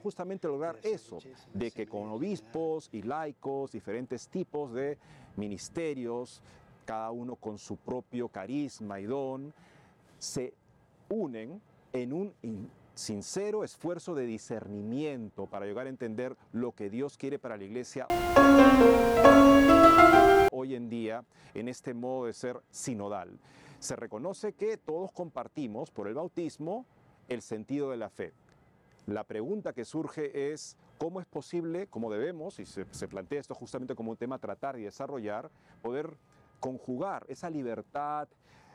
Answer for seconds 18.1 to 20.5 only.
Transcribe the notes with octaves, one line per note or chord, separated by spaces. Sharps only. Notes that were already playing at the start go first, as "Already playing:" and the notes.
Already playing: F4 F5
C#4 C#5
C4 C5
A#3 A#4
E5
C#4 C#5
E4 E5
E4 E5
F4 F5
G4 G5